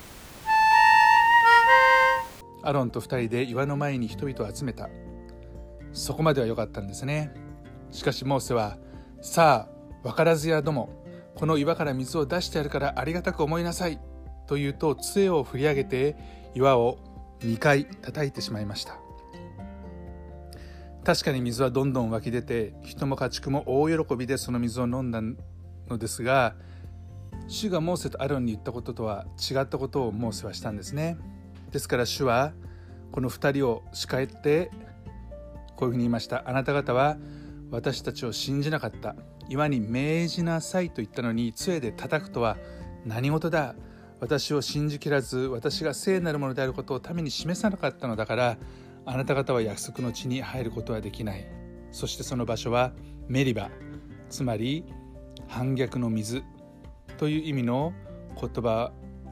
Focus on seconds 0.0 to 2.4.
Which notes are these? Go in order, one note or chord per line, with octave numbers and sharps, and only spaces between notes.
A5
A#5
A#4
C5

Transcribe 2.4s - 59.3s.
アロンと二人で岩の前に人々を集めた。そこまでは良かったんですね。しかしモーセは「さあ分からずやどもこの岩から水を出してやるからありがたく思いなさい」と言うと杖を振り上げて岩を 2回叩いてしまいました。確かに水はどんどん湧き出て人も家畜も大喜びでその水を飲んだのですが主がモーセとアロンに言ったこととは違ったことをモーセはしたんですね。ですから主は この2人を叱って こういうふうに言いました。あなた方は私たちを信じなかった。岩に命じなさいと言ったのに杖で叩くとは何事だ。私を信じきらず私が聖なるものであることを民に示さなかったのだからあなた方は約束の地に入ることはできない。そしてその場所はメリバ。つまり反逆の水という意味の言葉